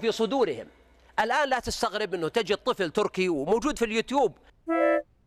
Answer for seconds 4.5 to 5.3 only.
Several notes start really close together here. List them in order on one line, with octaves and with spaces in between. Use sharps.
E4 F5 C5 D5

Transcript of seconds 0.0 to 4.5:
في صدورهم. الآن لا تستغرب أنه تجد طفل تركي وموجود في اليوتيوب